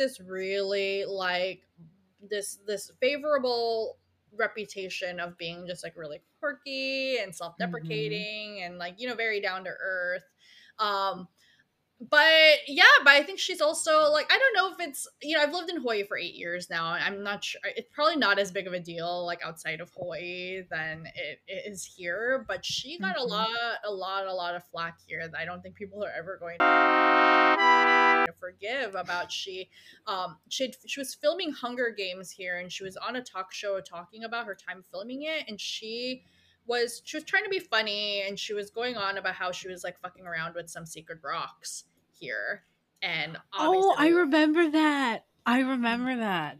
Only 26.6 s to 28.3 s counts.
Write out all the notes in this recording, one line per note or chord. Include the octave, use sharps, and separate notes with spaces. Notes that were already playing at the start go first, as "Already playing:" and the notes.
Already playing: C4 D#4 F#4 F5
F5
B3 E4 G4 B5
B5